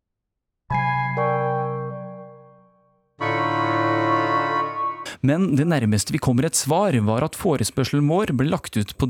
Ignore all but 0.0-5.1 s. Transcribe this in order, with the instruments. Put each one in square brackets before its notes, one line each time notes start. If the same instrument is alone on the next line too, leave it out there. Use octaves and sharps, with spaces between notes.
[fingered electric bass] C3 F#3 [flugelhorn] G#5 [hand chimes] B5 G#6 C7
[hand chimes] A#4 D5 C#6 [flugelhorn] G5
[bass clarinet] A2 [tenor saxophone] D3 [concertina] D#4 F4 B5 [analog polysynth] C#6